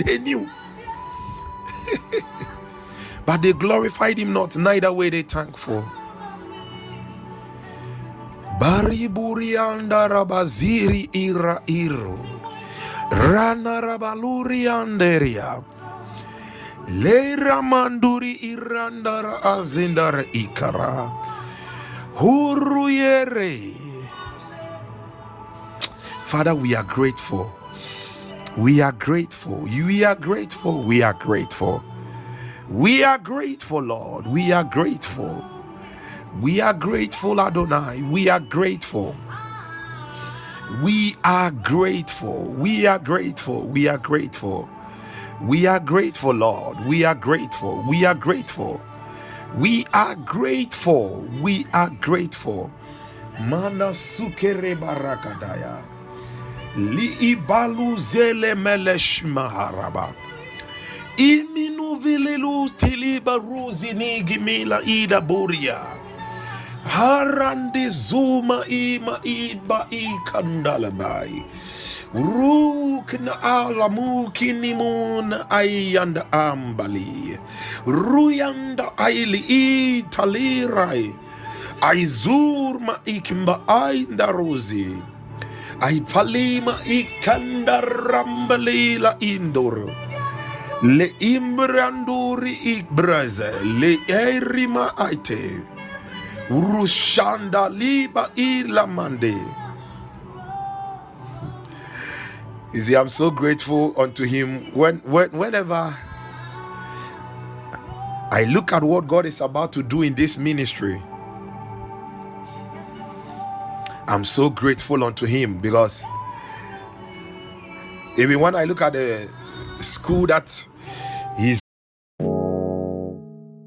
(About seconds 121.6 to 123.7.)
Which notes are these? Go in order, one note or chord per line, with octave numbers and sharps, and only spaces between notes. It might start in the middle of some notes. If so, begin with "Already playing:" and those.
F#2 D#3 A3 G#4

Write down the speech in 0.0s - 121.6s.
they knew. but they glorified him not, neither were they thankful. Bariburianda rabaziri ira iru. Rana rabaluri anderia. Leira manduri irandara azindara ikara. Huruyere. Father, we are grateful. We are grateful. We are grateful. We are grateful. We are grateful, Lord. We are grateful. We are grateful, Adonai. We are grateful. We are grateful. We are grateful. We are grateful. We are grateful, Lord. We are grateful. We are grateful. We are grateful. We are grateful. Mana sukere barakadaya liibaluzele meleshmaharaba. Iminu tilibaruzi nigimila ida buria. Harandizuma ima iba ikandalamai rukna alamukinimun ayanda ambali. Ruyanda aili italirai. Aizurma ikimba aindaruzi Aifalima ikandarambalila indor. Le imbranduri ikbraze. Le erima aite. Rushanda liba ilamande. You see, I'm so grateful unto him when, when whenever I look at what God is about to do in this ministry. I'm so grateful unto him because even when I look at the school that he's